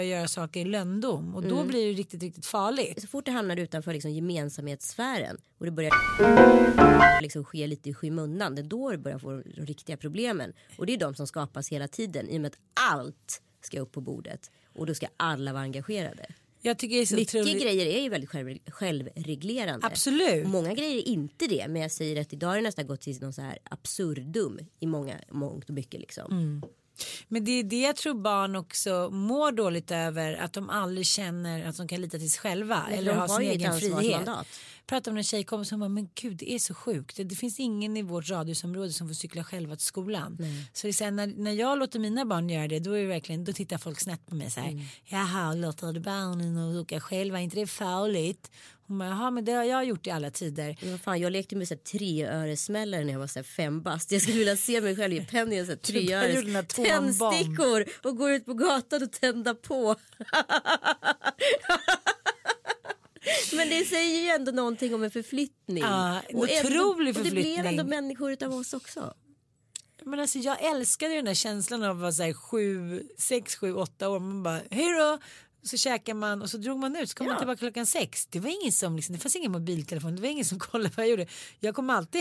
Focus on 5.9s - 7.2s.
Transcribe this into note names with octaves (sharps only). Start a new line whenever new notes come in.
D6 F#6 C#7
G#3 A#3
A#3 B3 E4 F#4 B4 C5
D2 D3 G#3 F4 E6
F5 C6 F#6 G6 B6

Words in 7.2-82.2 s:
liksom ske lite i skymundan. Det är då det börjar få de riktiga problemen. Och det är de som skapas hela tiden i och med att allt ska upp på bordet. Och då ska alla vara engagerade. Jag tycker det är så Mycket otroligt. grejer är ju väldigt själv, självreglerande. Absolut. Och många grejer är inte det. Men jag säger att idag har det nästan gått till någon så här absurdum i många, mångt och mycket liksom. Mm. Men det är det jag tror barn också mår dåligt över att de aldrig känner att de kan lita till sig själva Nej, eller ha sin egen frihet. Pratade med en tjejkompis som bara men gud det är så sjukt. Det, det finns ingen i vårt radhusområde som får cykla själva till skolan. Så det är så här, när, när jag låter mina barn göra det då är det verkligen då tittar folk snett på mig så här. Mm. Jaha låter du barnen och åka själva inte det är farligt. Hon bara jaha men det har jag gjort i alla tider. Vad fan, jag lekte med så treöresmällare när jag var så fem bast. Jag skulle vilja se mig själv i penny och treöres tändstickor och går ut på gatan och tända på. Men det säger ju ändå någonting om en förflyttning. Ja, en och ändå- otrolig Och det blev förflyttning. ändå människor utav oss också. Men alltså jag älskade den där känslan av att vara så här sju, sex, sju, åtta år. Man bara hej då. Så käkar man och så drog man ut så kom Ja. man tillbaka klockan sex. Det var ingen som liksom, det fanns ingen mobiltelefon. Det var ingen som kollade vad jag gjorde. Jag kom alltid